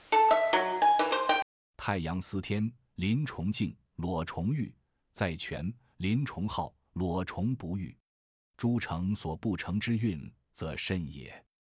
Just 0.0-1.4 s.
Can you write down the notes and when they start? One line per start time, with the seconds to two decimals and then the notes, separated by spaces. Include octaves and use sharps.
0.12 A4
0.31 E5
0.53 F#3
0.82 G#5
0.99 E3
1.12 C5
1.29 G5